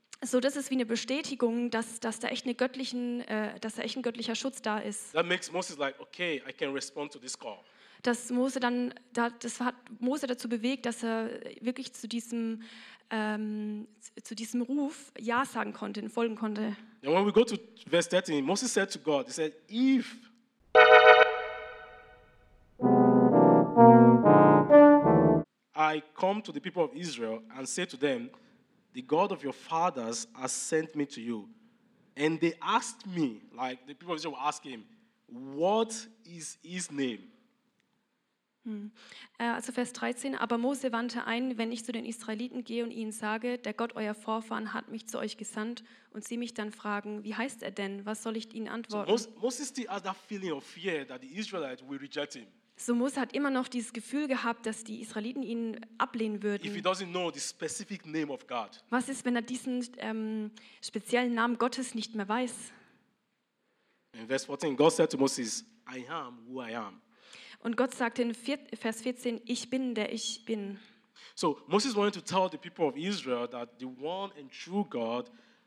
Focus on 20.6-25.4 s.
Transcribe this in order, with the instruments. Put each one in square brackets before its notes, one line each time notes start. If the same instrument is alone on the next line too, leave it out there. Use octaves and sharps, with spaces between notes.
[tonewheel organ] A4 B4 D#5 F#5
[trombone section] C3 F#3 G#3 B3
C3 E3 F#3 A3 A#3 D4
B2 A#3
A#2 D3 F3 G#3 D#4
D4
D#2 D3 E3 F#3 A3 D4